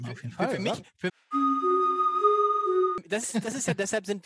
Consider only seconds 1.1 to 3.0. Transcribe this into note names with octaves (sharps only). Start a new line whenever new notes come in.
C#4 D#6
F#4
G#4
F#4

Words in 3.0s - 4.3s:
das, das ist ja deshalb sind